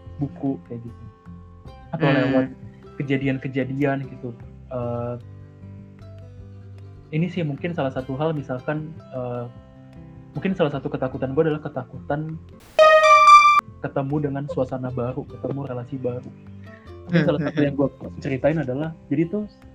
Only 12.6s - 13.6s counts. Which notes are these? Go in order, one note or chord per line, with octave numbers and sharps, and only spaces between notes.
D#5
D6
D6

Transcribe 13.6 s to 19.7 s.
ketemu dengan suasana baru ketemu relasi baru. Tapi salah satu yang gue ceritain adalah jadi tuh